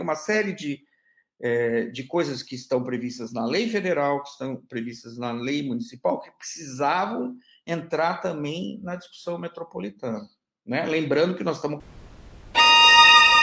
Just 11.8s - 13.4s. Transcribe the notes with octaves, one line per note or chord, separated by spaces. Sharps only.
A#5 D#6